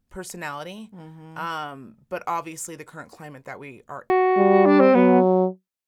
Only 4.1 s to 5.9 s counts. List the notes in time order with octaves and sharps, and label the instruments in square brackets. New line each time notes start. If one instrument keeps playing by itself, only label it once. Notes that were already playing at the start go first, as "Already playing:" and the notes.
Already playing: [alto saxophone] F#4
[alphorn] G3
[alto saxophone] D4
C4
[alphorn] F#3 [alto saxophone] B3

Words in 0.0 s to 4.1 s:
personality. Um, but obviously, the current climate that we are